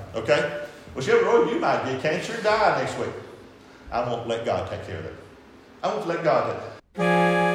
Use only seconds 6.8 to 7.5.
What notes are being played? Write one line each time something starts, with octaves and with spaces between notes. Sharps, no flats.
F3 G#4 D5 G#5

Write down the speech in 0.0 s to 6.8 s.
Okay? Well, Shelby Roy, you might get cancer and die next week. I won't let God take care of it. I won't let God it.